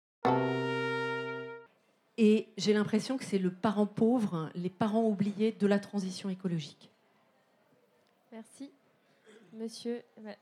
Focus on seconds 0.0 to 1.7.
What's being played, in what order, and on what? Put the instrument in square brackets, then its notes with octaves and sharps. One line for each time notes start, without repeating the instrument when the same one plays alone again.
[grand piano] C3 [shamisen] B3 F#4 A4 [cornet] A#4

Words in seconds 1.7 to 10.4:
Et j'ai l'impression que c'est le parent pauvre, les parents oubliés de la transition écologique. Merci. Monsieur.